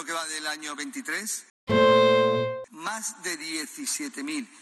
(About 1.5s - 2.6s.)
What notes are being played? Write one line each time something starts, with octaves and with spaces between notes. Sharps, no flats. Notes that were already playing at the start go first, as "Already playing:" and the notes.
A#2 A3 C5